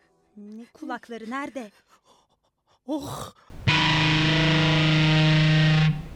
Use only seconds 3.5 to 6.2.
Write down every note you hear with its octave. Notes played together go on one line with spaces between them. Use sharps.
D#3 B4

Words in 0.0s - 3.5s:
Ne kulakları nerede? Oh!